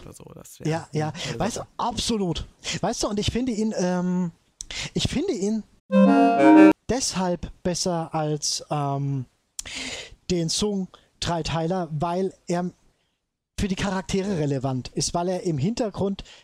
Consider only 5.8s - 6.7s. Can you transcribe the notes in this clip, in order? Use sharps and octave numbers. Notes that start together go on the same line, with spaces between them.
G3 C5
A#3 C#4
C#3 D#4
G3